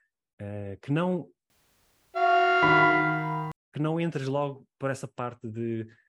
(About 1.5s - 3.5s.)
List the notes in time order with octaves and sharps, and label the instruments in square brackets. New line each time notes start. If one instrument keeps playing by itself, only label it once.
[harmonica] F#4 F5
[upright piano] D#3 B5 B6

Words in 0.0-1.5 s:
uh, que, não,